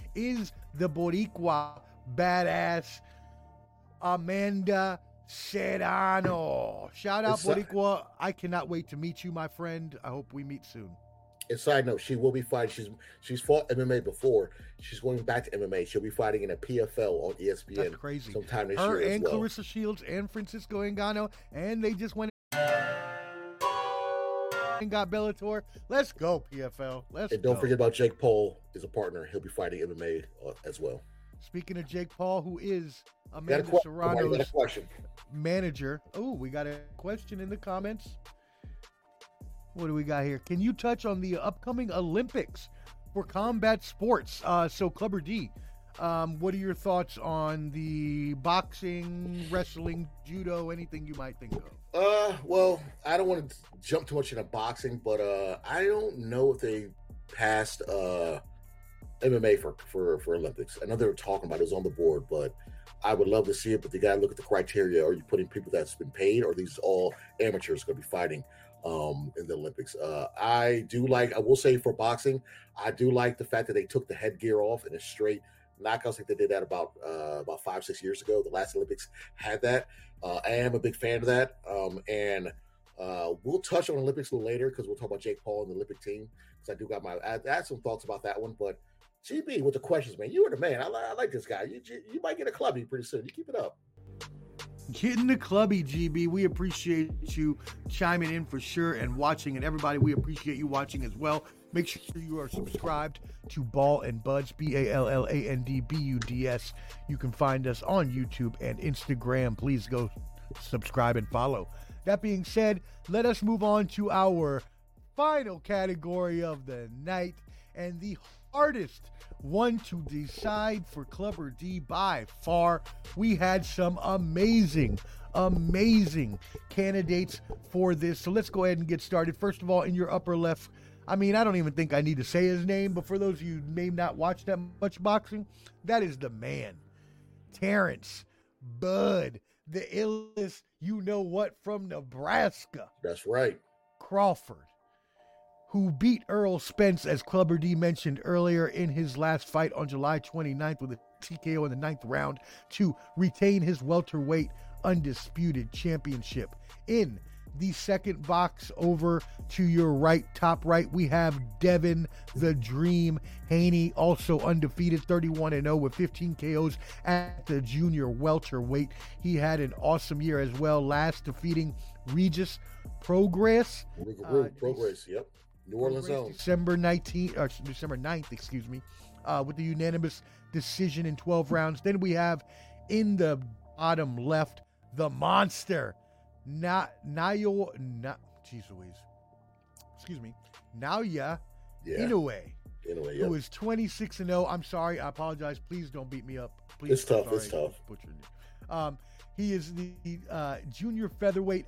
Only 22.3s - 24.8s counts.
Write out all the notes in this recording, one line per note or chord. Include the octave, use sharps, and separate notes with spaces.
D3
F3
G4 B4 C#5
A#3